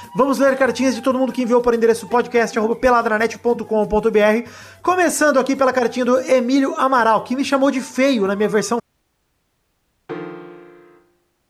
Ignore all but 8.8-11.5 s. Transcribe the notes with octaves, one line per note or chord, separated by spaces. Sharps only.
D3 D#3 F3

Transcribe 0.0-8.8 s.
Vamos ler cartinhas de todo mundo que enviou para o endereço podcast arroba peladranet.com.br. Começando aqui pela cartinha do Emílio Amaral, que me chamou de feio na minha versão